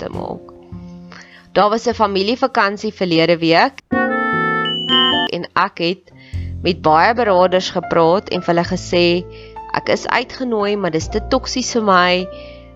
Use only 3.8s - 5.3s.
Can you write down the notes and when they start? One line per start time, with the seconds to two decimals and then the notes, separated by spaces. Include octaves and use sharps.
3.92 A#3 C4 D4 F#4
4.09 A4
4.33 E3 F#4
4.65 F#7
4.89 B3 C4 F#4 F#7 G7
5.11 D4 D5 F5 A5